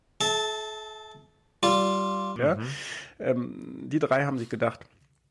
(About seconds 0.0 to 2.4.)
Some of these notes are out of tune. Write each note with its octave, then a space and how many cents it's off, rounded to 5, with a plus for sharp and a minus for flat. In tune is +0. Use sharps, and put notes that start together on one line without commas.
A4 -45 E5 -30 A5 +0
G3 -15 F4 +0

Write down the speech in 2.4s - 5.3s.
Ja. Mhm. Ähm, die drei haben sich gedacht,